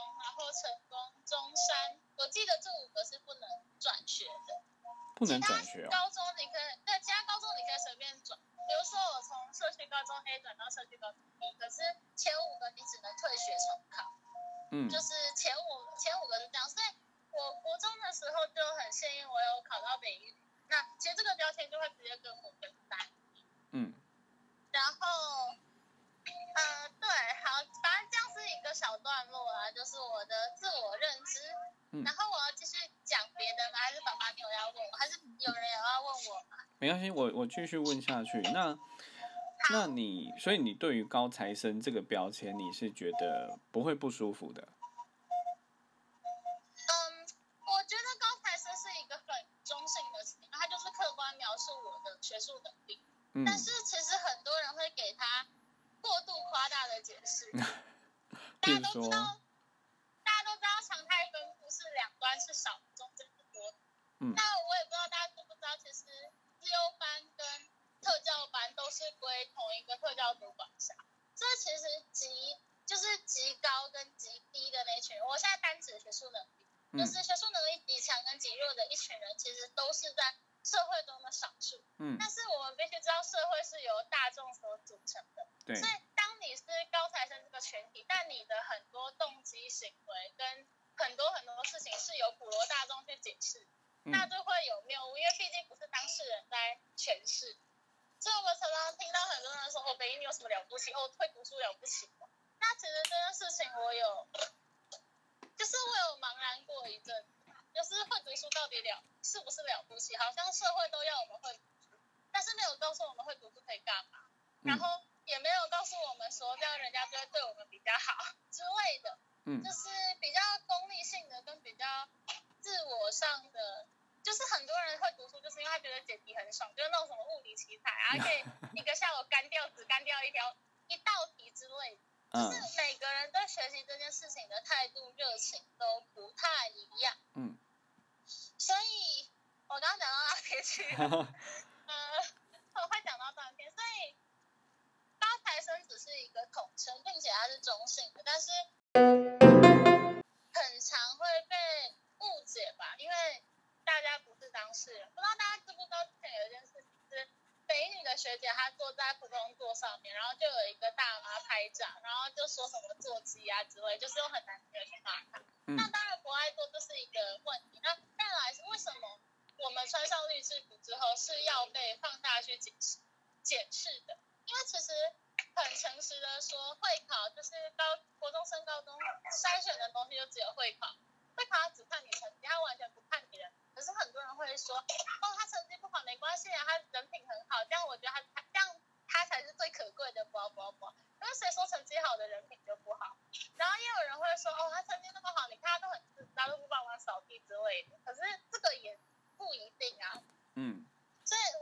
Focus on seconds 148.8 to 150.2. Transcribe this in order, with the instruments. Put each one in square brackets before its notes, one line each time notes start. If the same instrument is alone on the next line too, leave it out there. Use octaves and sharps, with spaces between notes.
[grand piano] B3
[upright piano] F2 C3 D#3 F#3 B3 [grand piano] C4
[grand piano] F4
F4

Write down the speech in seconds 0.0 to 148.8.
然后成功中山，我记得这五个是不能转学的。不能转学哦。高中你可以，对，其他高中你可以随便转。比如说我从社区高中 A 转到社区高中 B，可是 前五个你只能退学重考。嗯。就是前五前五个是这样，所以我国中的时候就很幸运，我有考到北一。那其实这个标签就会直接跟我分担。嗯。然后，呃，对，好，反正这样是一个小段落啊，就是我的自我认知。然后我要继续讲别的吗？还是爸爸你有要问我？还是有人有要问我吗？没关系，我我继续问下去。那那你所以你对于高材生这个标签，你是觉得不会不舒服的？嗯。但是其实很多人会给他过度夸大的解释。大家都知道。大家都知道常态分布是两端是少，中间是多。嗯。那我也不知道大家知不知道，其实自优班跟特教班都是归同一个特教组管辖。这其实极就是极高跟极低的那群人，我现在单指学术能力，就是学术能力极强跟极弱的一群人，其实都是在社会中的少数。嗯。但是我们必须知道，社会是由大众所组成的。对。所以当。你是高材生这个群体，但你的很多动机、行为跟很多很多事情是由普罗大众去解释，那就会有谬误，因为毕竟不是当事人在诠释。所以我们常常听到很多人说：“哦，北英你有什么了不起？哦，会读书了不起。”那其实这件事情我有，就是我有茫然过一阵，就是会读书到底了是不是了不起？好像社会都要我们会读书，但是没有告诉我们会读书可以干嘛。然后。也没有告诉我们说这样人家就会对我们比较好 之类的，嗯，就是比较功利性的跟比较自我上的，就是很多人会读书，就是因为他觉得解题很爽，就是那种什么物理奇才啊， 可以一个下午干掉只干掉一条一道题之类，就是每个人对学习这件事情的态度热情都不太一样，嗯，所以我刚刚讲到哪里去？呃，我会讲到断片，所以。高材生只是一个统称，并且它是中性的，但是